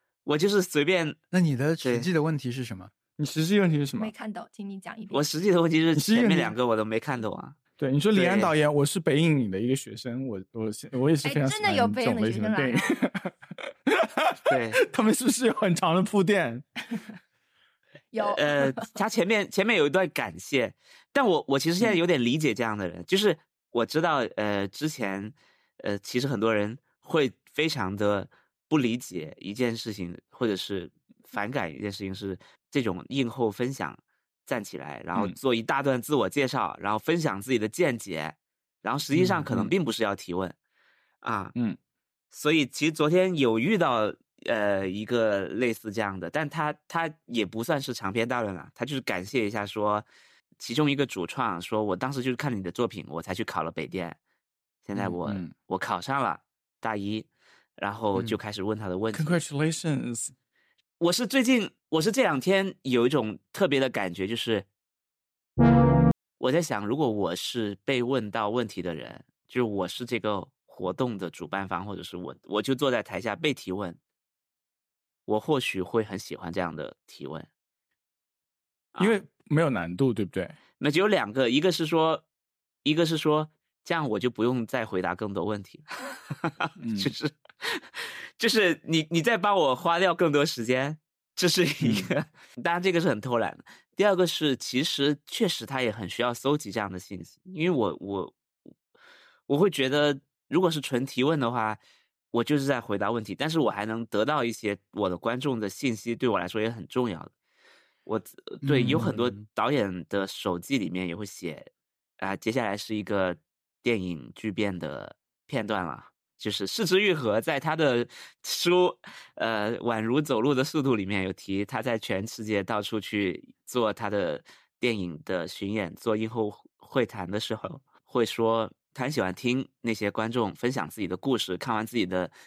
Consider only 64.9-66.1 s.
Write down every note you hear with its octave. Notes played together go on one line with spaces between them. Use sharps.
C#2 C#3 E3 A#3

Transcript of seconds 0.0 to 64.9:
我就是随便，那你的实际的问题是什么？你实际问题是什么没？看懂，请你讲一遍。我实际的问题是前面两个我都没看懂啊。对，你说李安导演，我是北影的一个学生，我我我也是非常哎喜欢真的有北这种类影的学生型的电影。对，他们是不是有很长的铺垫？有呃，他前面前面有一段感谢，但我我其实现在有点理解这样的人，就是我知道，呃，之前呃，其实很多人会非常的不理解一件事情，或者是反感一件事情，是这种映后分享站起来，然后嗯。做一大段自我介绍，然后分享自己的见解，然后实际上可能并不是要提问、啊，嗯，所以其实昨天有遇到呃一个类似这样的，但他他也不算是长篇大论了，他就是感谢一下说，其中一个主创说，我当时就是看你的作品，我才去考了北电，现在我、我考上了大一，然后就嗯开始问他的问题。Congratulations！我是最近我是这两天有一种特别的感觉，就是